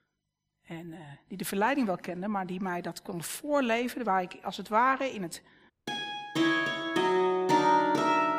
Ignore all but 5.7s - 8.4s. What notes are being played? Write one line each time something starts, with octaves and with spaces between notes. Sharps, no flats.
G#5
E4 C#5 D#5
C#5
F#3 D#5
D4 D#4 A#4
A#4 E5